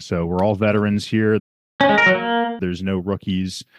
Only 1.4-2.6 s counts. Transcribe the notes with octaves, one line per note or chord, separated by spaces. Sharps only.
C#4
G#3
A#4
F#3
A#3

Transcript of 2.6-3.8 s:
There's no rookies.